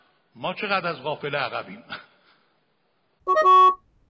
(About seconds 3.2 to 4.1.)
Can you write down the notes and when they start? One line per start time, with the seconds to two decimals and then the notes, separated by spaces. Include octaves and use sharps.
3.28 F#4
3.36 D#5
3.44 F#4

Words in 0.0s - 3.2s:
ما چقدر از غافل عقبیم؟